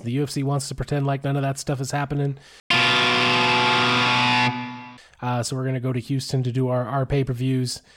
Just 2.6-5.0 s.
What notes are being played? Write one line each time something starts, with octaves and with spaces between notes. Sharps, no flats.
B2 F4